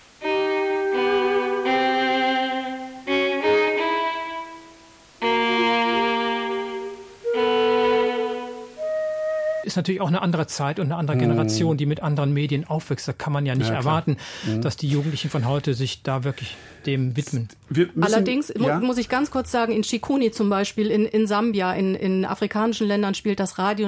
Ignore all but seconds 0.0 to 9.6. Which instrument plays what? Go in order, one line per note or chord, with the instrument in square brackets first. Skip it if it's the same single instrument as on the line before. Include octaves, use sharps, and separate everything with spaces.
[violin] D#4 [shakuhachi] G4
[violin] B3
C4
[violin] C#4 [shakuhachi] F#4
[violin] D#4 [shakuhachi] G#4
[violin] E4
[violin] A#3 [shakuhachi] F#4
[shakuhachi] F#4
F4
G4
A#4
[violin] B3 [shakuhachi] A4
[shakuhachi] D#5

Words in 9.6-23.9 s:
ist natürlich auch eine andere Zeit und eine andere Generation, die mit anderen Medien aufwächst. Da kann man ja nicht ja, erwarten, mhm. dass die Jugendlichen von heute sich da wirklich dem widmen. Müssen, Allerdings ja? muss ich ganz kurz sagen, in Shikuni zum Beispiel, in, in Sambia, in, in afrikanischen Ländern spielt das Radio